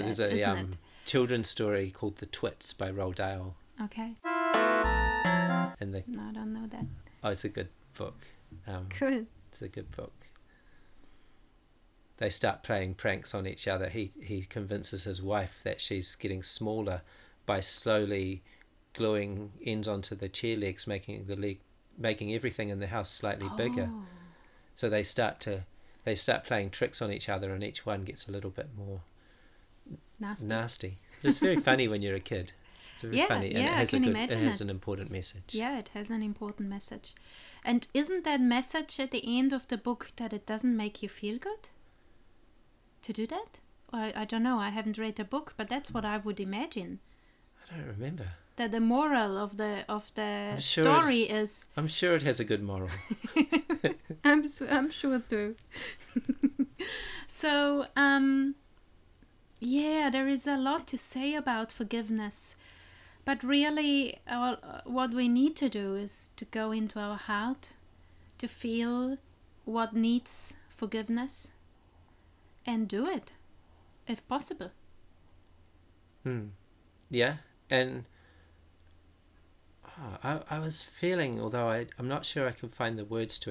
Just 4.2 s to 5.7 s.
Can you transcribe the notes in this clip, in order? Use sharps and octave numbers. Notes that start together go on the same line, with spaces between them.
E4 F4 E5
A3 B3 F#4 A4
A#1 A5 A#5
F3 F#3 E4
C4 F5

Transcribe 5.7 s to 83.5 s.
And the, No, I don't know that. oh, it's a good book. Um, Cool. It's a good book. They start playing pranks on each other. He he convinces his wife that she's getting smaller by slowly gluing ends onto the chair legs, making the leg making everything in the house slightly bigger. Oh, So they start to they start playing tricks on each other, and each one gets a little bit more nasty. nasty. It's very funny when you're a kid. It's very Yeah, funny, and yeah, it I has can a good, imagine it has it. an important message. Yeah, it has an important message. And isn't that message at the end of the book that it doesn't make you feel good to do that? I, I don't know. I haven't read the book, but that's what I would imagine. I don't remember. That the moral of the of the sure story is I'm sure it has a good moral. I'm I'm sure too. so um yeah, there is a lot to say about forgiveness. But really uh, what we need to do is to go into our heart to feel what needs forgiveness and do it if possible. Hmm. Yeah, and I I was feeling, although I I'm not sure I can find the words to